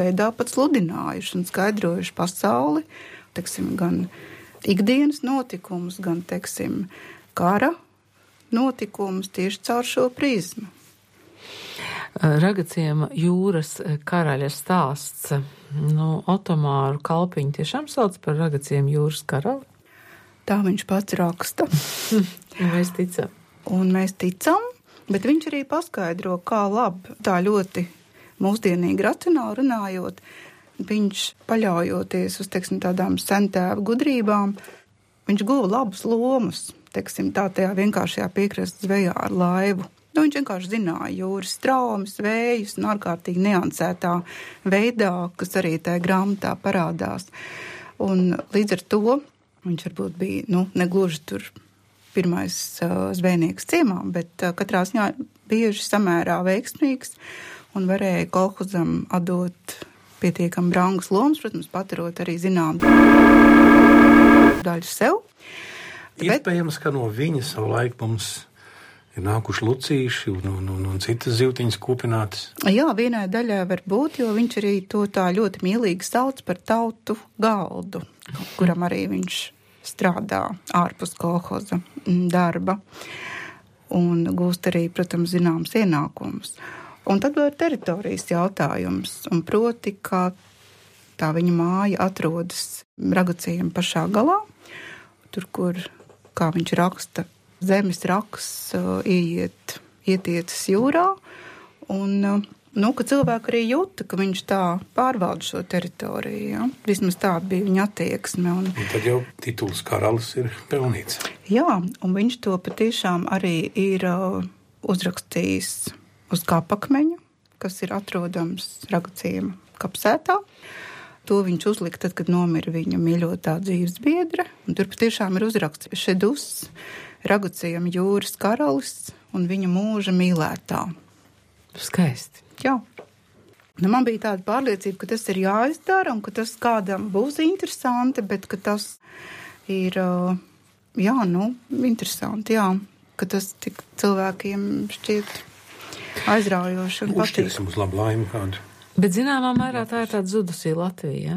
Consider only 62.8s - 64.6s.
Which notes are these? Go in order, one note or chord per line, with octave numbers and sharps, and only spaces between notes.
A#3 D4 E4 G#4 C#5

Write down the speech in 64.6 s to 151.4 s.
daļu sev. Iespējams, ka no viņa savu laiku mums ir nākuši lucīši un, un, un, un citas zīltiņas kupinātas. Jā, vienai daļai var būt, jo viņš arī to tā ļoti mīlīgi sauc par tautu galdu, kuram arī viņš strādā ārpus kolhoza darba un gūst arī, protams, zināms ienākumus. Un tad vēl ir teritorijas jautājums, un proti, kā tā viņa māja atrodas Ragacījiem pašā galā, tur, kur, kā viņš raksta, zemes raks uh, ieiet, ietiecas jūrā, un uh, nu, ka cilvēki arī jūta, ka viņš tā pārvalda šo teritoriju. Ja? Vismaz tāda bija viņa attieksme. Un, un tad jau tituls karalis ir pelnīts. Jā, un viņš to patiešām arī ir uh, uzrakstījis uz kapakmeņa, kas ir atrodams Ragacījuma kapsētā. To viņš uzlika tad, kad nomira viņa mīļotā dzīves biedra. Tur patiešām ir uzraksts Šedus, Ragacījuma jūras karalis un viņa mūža mīlētā. Skaisti. Jā. Nu, man bija tāda pārliecība, ka tas ir jāizdara un ka tas kādam būs interesanti, bet tas ir jā, nu, interesanti. Jā, ka tas tik cilvēkiem šķiet aizraujoši un patīkami. uz labu laimi kādu. Bet zināmā mērā tā ir tāda zudusī Latvija.